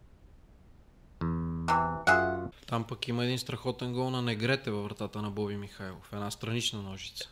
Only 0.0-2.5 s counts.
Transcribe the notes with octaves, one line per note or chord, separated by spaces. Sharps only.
E2
C3 E3
F#2 F4 G#4 E5 F#5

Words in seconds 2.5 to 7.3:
Там пък има един страхотен гол на Негрете във вратата на Боби Михайлов. Една странична ножица.